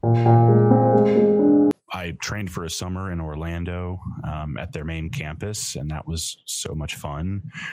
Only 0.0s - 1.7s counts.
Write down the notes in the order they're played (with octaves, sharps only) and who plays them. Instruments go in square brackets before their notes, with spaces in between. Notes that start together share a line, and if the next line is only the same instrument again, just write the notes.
[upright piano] A#2
A#2
G#3
C4
G#3
G#3
D4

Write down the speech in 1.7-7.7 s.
I trained for a summer in Orlando um, at their main campus, and that was so much fun.